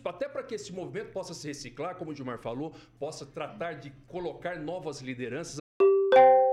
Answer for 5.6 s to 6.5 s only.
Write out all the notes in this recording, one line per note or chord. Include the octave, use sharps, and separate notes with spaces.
G4
C5 G5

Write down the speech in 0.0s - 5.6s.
Até para que esse movimento possa se reciclar, como o Gilmar falou, possa tratar de colocar novas lideranças.